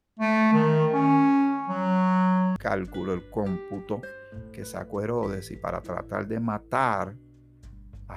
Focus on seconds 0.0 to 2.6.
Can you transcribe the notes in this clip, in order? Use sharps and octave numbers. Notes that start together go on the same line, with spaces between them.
A3
D#3
C#4
F#3